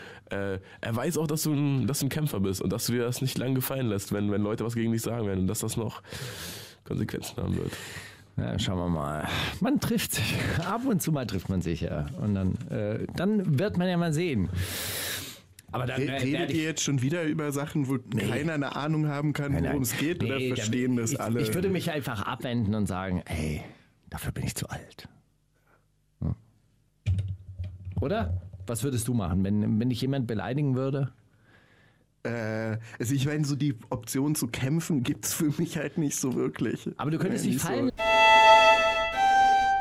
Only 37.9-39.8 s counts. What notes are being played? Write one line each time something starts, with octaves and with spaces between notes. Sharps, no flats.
E5 A5
G5